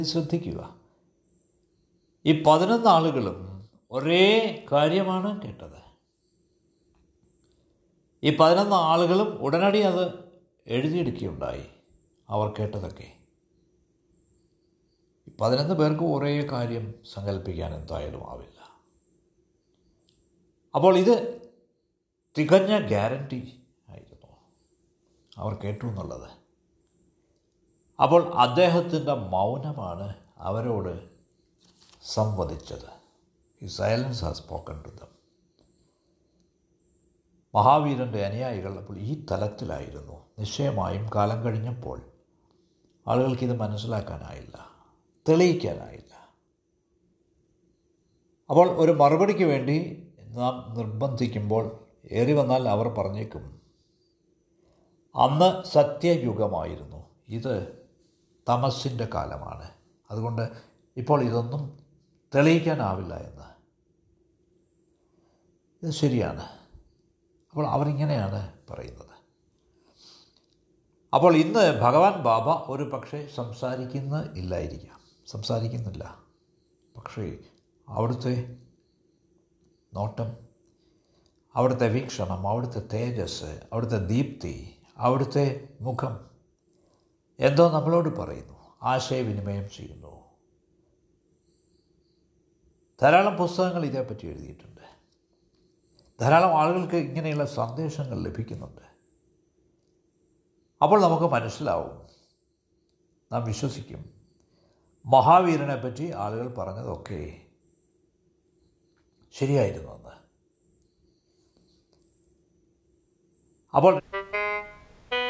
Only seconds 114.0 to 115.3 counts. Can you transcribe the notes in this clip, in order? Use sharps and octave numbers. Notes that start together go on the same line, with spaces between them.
G3
G#3
B3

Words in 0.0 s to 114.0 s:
ശ്രദ്ധിക്കുക. ഈ പതിനൊന്ന് ആളുകളും ഒരേ കാര്യമാണ് കേട്ടത്. ഈ പതിനൊന്ന് ആളുകളും ഉടനടി അത് എഴുതിയെടുക്കുകയുണ്ടായി. അവർ കേട്ടതൊക്കെ. പതിനൊന്ന് പേർക്ക് ഒരേ കാര്യം സങ്കല്പിക്കാൻ എന്തായാലും ആവില്ല. അപ്പോൾ ഇത് തികഞ്ഞ ഗ്യാരണ്ടി ആയിരുന്നു. അവർ കേട്ടു എന്നുള്ളത്. അപ്പോൾ അദ്ദേഹത്തിന്റെ മൗനമാണ് അവരോട് സംവദിച്ചത്. ഈ silence has spoken to them മഹാവീരന്റെ അനുയായികൾ അപ്പോൾ ഈ തലത്തിലായിരുന്നു. നിശ്ചയമായും കാലം കഴിഞ്ഞപ്പോൾ ആളുകൾക്കിത് മനസ്സിലാക്കാനായില്ല തെളിയിക്കാനായില്ല. അപ്പോൾ ഒരു മറുപടിക്ക് വേണ്ടി നാം നിർബന്ധിക്കുമ്പോൾ ഏറി വന്നാൽ അവർ പറഞ്ഞേക്കും അന്ന് സത്യയുഗമായിരുന്നു. ഇത് തമസിന്റെ കാലമാണ്. അതുകൊണ്ട് ഇപ്പോൾ ഇതൊന്നും തെളിയിക്കാനാവില്ല എന്ന്. ഇത് ശരിയാണ്. അപ്പോൾ അവരിങ്ങനെയാണ് പറയുന്നത്. അപ്പോൾ ഇന്ന് ഭഗവാൻ ബാബ ഒരു പക്ഷേ സംസാരിക്കുന്ന ഇല്ലായിരിക്കാം. സംസാരിക്കുന്നില്ല. പക്ഷേ അവിടുത്തെ നോട്ടം. അവിടുത്തെ വീക്ഷണം അവിടുത്തെ തേജസ് അവിടുത്തെ ദീപ്തി അവിടുത്തെ മുഖം എന്തോ നമ്മളോട് പറയുന്നു ആശയവിനിമയം ചെയ്യുന്നു. ധാരാളം പുസ്തകങ്ങൾ ഇതേപ്പറ്റി എഴുതിയിട്ടുണ്ട്. ധാരാളം ആളുകൾക്ക് ഇങ്ങനെയുള്ള സന്ദേശങ്ങൾ ലഭിക്കുന്നുണ്ട്. അപ്പോൾ നമുക്ക് മനസ്സിലാവും നാം വിശ്വസിക്കും മഹാവീരനെ പറ്റി ആളുകൾ പറഞ്ഞതൊക്കെ ശരിയായിരുന്നെന്ന് അപ്പോൾ